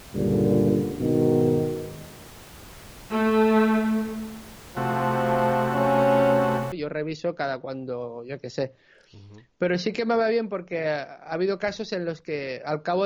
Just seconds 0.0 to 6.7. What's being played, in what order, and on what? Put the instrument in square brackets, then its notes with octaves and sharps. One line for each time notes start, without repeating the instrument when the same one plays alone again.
[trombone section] C#2 G2 A#2 D3
G#2 B2 D#3
[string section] A3
[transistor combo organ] C3 A3 F#4 [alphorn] F3
[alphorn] C#4